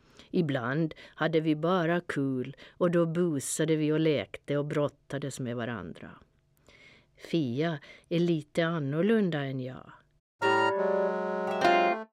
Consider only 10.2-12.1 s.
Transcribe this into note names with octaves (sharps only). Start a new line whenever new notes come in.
A2 G3 D4 C#5 A#5 F6
F#3 G#3
G4 E5
C4 F4
A3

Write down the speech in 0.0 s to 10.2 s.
Ibland hade vi bara kul och då busade vi och lekte och brottades med varandra. Fia är lite annorlunda än jag.